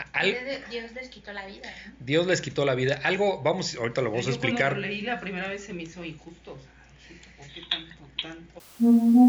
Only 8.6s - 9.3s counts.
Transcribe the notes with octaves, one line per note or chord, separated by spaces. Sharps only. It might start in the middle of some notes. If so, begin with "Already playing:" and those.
A#3
B3